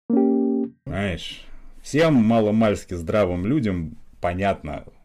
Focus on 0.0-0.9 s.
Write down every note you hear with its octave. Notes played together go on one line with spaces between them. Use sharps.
A#3 C#4 G4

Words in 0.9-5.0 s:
Знаешь, всем маломальски здравым людям понятно,